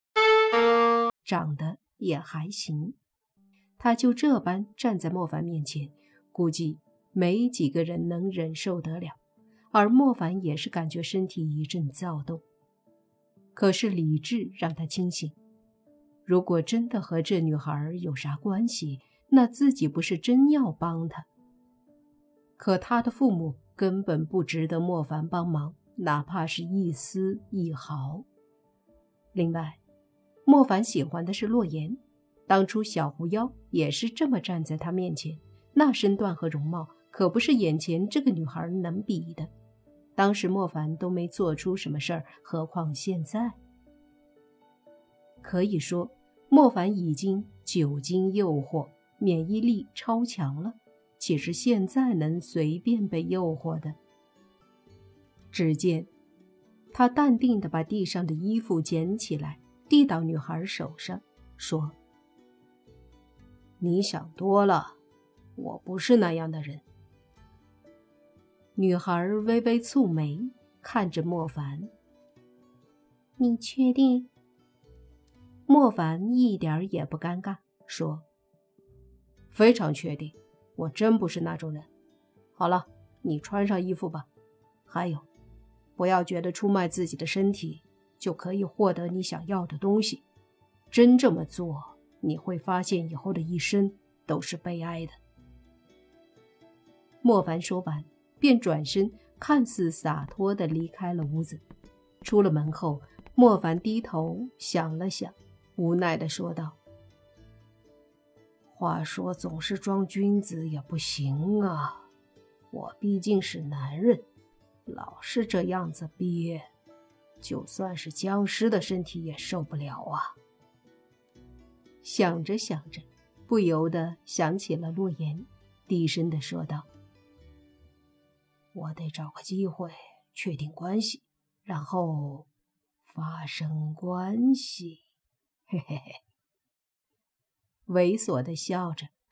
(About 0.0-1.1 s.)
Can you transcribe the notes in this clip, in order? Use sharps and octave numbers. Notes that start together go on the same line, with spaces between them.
A4
A#3